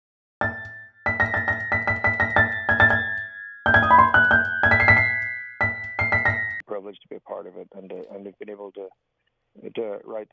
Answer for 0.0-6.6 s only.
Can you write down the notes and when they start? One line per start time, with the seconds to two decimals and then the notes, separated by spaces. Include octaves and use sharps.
0.41 A6
1.06 B6
1.20 A#6
1.34 A6
1.48 A#6
1.72 B6
1.87 B6
2.04 B6
2.20 A#6
2.36 A6
2.69 G#6
2.80 A6
2.90 G#6
3.66 G6
3.74 G#6
3.83 D#6
3.91 B5
3.98 C6
4.14 F#6
4.31 G6
4.63 G#6
4.71 B6
4.80 C7
4.88 B6
4.97 C7
5.61 B6
5.99 C7
6.12 B6
6.25 A#6